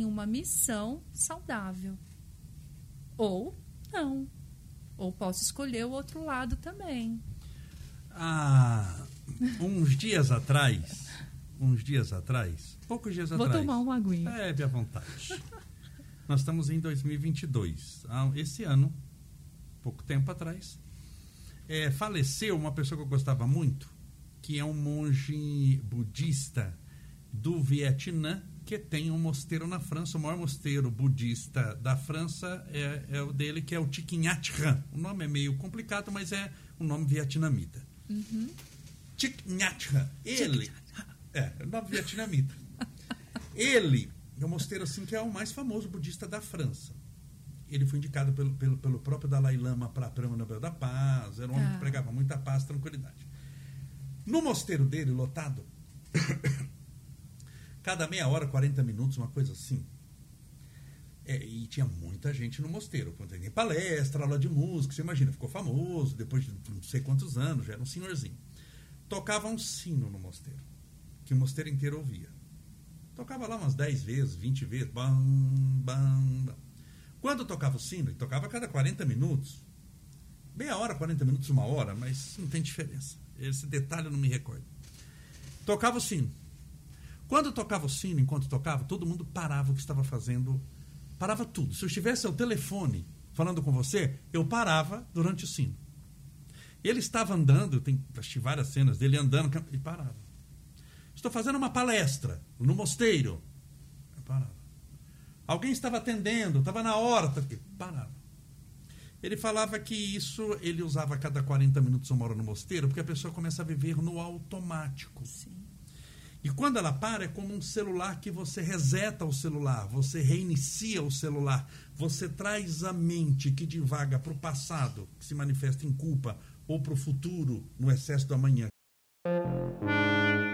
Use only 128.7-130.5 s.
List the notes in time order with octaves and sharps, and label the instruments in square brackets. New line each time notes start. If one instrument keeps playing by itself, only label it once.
[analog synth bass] F3
F1
[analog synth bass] G#2 [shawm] D4